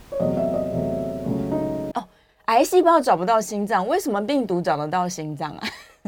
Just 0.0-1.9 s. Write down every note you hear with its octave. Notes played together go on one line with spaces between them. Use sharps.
C#5
E2 C3 F#3 A3 D#5
E5
D#5
E2 C3 F#3 A3
C#2 C#3 F#3 A3
D#4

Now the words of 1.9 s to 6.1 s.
哦，癌细胞找不到心脏，为什么病毒找得到心脏啊？